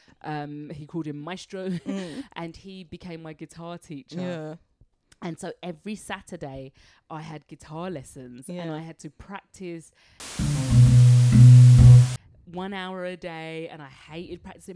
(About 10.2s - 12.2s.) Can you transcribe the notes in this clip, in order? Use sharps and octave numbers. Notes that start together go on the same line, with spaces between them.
D3
C3
B2
B2
B2
B2